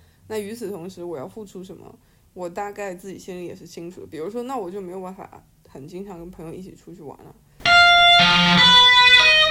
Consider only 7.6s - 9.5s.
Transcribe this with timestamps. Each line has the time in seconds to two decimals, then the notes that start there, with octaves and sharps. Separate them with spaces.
7.66 F5
8.19 F3
8.58 B4
9.20 D#5